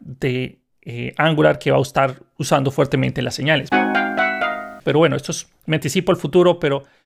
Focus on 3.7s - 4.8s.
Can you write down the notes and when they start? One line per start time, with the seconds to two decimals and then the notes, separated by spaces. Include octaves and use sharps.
3.72 G#3 C4 D#4 F#4 F#5 G#5
3.95 F5 G5
4.17 E5 F#5
4.41 D#5 F5